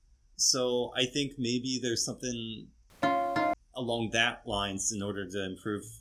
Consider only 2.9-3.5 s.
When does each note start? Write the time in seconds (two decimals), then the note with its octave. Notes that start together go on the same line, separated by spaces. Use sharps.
3.02 C#4 F4
3.36 D#4 F4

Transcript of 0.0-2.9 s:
So I think maybe there's something